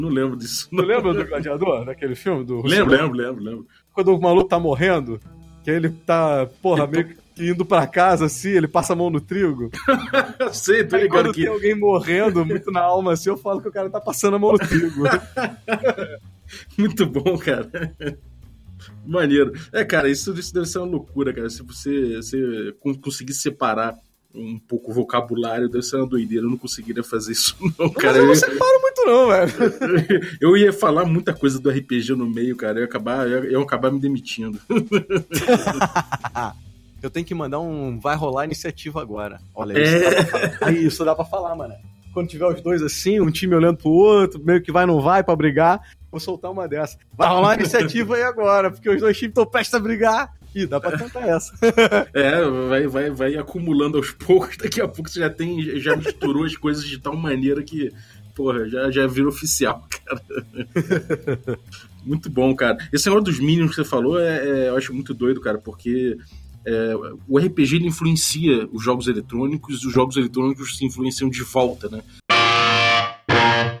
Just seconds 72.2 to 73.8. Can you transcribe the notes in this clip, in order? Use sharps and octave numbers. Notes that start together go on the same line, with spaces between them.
D5 F5
C#2 A#2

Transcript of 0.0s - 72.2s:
Não lembro disso. Não lembra do Gladiador, daquele filme? Do Lembro, lembro, lembro, lembro. Quando o maluco tá morrendo, que ele tá, porra, meio que indo pra casa assim, ele passa a mão no trigo. Eu sei, tô Aí ligado quando que. tem alguém morrendo muito na alma assim, eu falo que o cara tá passando a mão no trigo. Muito bom, cara. Maneiro. É, cara, isso, isso deve ser uma loucura, cara. Se você, você con- conseguir separar um pouco o vocabulário, deve ser uma doideira. Eu não conseguiria fazer isso, não, cara. Mas eu não separo muito não, velho. eu ia falar muita coisa do RPG no meio, cara. Eu ia acabar, eu ia acabar me demitindo. Eu tenho que mandar um vai rolar iniciativa agora. Olha, É. isso, dá pra falar. Aí, isso dá pra falar, mano. Quando tiver os dois assim, um time olhando pro outro, meio que vai não vai pra brigar, vou soltar uma dessa. Vai rolar iniciativa aí agora, porque os dois times estão prestes a brigar. Ih, dá pra tentar essa. É, vai, vai, vai acumulando aos poucos. Daqui a pouco você já tem, já misturou as coisas de tal maneira que, porra, já, já vira oficial, cara. muito bom, cara. Esse negócio dos Minions que você falou, é, é- eu acho muito doido, cara, porque é, o RPG influencia os jogos eletrônicos os jogos eletrônicos se influenciam de volta, né?